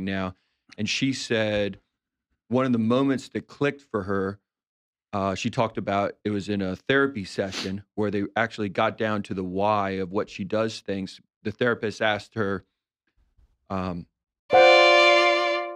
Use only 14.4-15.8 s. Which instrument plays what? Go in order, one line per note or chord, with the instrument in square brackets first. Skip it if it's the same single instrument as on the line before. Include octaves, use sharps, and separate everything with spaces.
[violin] F4 D5 [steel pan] C5 F#5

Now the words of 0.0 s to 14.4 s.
now. And she said one of the moments that clicked for her. Uh, she talked about it was in a therapy session where they actually got down to the why of what she does things. The therapist asked her, um,